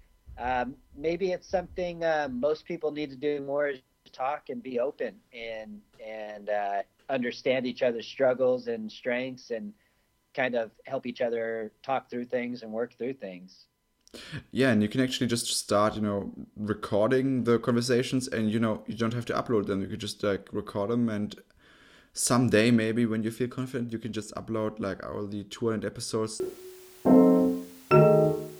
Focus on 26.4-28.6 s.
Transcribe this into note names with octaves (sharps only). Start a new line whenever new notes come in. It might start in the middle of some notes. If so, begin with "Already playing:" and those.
Already playing: F#4
F#3 C4 D#4 A4 C5
D#3 A3 D#4 F#4 G#4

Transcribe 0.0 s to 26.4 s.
um, maybe it's something uh, most people need to do more is talk and be open and and uh, understand each other's struggles and strengths and kind of help each other talk through things and work through things. Yeah, and you can actually just start, you know, recording the conversations, and you know, you don't have to upload them. You could just like record them and someday maybe when you feel confident you can just upload like all the 200 episodes